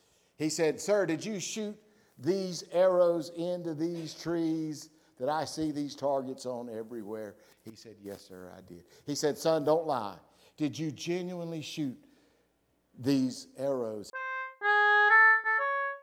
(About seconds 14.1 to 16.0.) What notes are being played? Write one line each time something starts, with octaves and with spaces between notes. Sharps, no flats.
C5
G#4
A4
A4
C#5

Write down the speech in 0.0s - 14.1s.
He said, Sir, did you shoot these arrows into these trees that I see these targets on everywhere? He said, Yes, sir, I did. He said, Son, don't lie. Did you genuinely shoot these arrows?